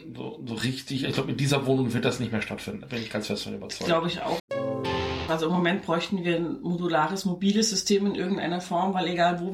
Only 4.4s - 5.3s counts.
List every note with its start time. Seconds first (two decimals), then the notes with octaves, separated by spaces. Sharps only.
4.51 A2 C3 C4 C#5
4.85 E2 F3 A5